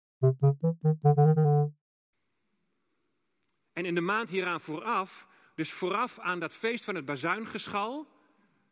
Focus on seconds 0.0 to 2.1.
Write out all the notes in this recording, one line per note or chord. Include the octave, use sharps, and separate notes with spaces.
C3
C#3
E3
D#3
D3
D3
D#3
D#3
D3